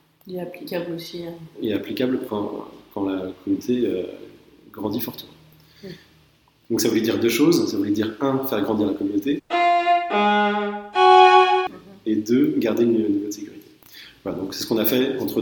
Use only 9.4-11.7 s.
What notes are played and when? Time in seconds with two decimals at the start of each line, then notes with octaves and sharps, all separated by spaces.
9.51 F4
10.11 G#3
10.94 F#4 G#5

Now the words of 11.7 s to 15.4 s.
Mhm. et deux, garder une de sécurité. Voilà, donc c'est ce qu'on a fait entre